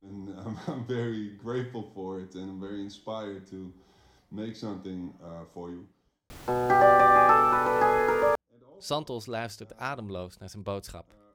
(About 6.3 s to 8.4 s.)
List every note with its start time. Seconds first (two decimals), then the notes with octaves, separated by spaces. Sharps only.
6.48 B2
6.70 G4
6.81 D5
6.99 D5
7.16 G#4
7.29 A4
7.52 B4
7.66 B4
7.81 G#4
8.08 A#4
8.22 D5